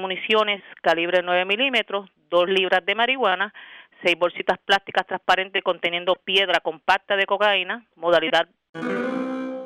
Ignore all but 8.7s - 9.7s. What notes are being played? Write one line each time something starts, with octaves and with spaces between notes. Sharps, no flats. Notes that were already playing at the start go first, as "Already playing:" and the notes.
E3
B3
G3
B3
C4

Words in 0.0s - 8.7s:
municiones, calibre 9 milímetros, dos libras de marihuana, seis bolsitas plásticas transparentes conteniendo piedra compacta de cocaína, modalidad